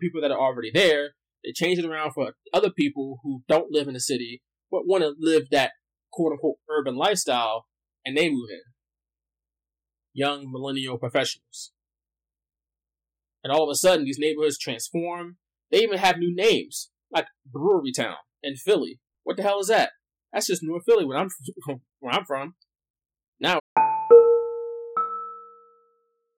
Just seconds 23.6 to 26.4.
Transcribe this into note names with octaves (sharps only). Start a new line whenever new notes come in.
A5
A#4
E6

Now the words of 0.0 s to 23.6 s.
people that are already there, they change it around for other people who don't live in the city, but want to live that quote unquote urban lifestyle, and they move in. Young millennial professionals. And all of a sudden, these neighborhoods transform. They even have new names, like Brewery Town in Philly. What the hell is that? That's just North Philly, where I'm where I'm from. Now